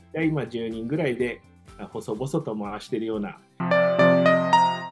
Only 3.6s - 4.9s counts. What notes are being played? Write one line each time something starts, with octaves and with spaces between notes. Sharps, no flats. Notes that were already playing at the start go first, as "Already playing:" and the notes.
Already playing: C3 F3
D5
C3 F3 D5
D#5
A#5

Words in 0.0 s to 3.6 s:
今10人ぐらいで、あ細々と回してるような